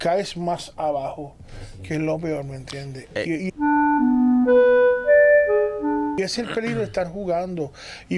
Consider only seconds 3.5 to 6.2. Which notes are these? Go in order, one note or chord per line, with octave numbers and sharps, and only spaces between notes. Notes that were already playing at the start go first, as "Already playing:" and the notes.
D4
B3
B4
D5
G#4
D4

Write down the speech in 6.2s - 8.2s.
y es el peligro de estar jugando. Y